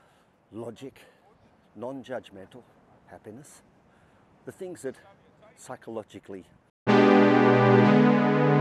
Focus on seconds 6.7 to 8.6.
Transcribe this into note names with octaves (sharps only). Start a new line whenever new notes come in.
B2 G#3 B3 D4 G4
D3 G#3 B3